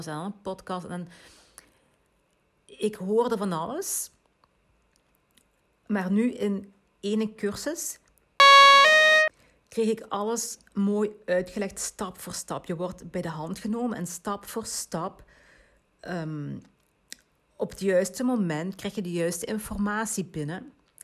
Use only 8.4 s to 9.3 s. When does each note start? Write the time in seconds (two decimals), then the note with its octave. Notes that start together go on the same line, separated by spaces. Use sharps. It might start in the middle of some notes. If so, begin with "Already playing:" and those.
Already playing: C#5
8.85 D#5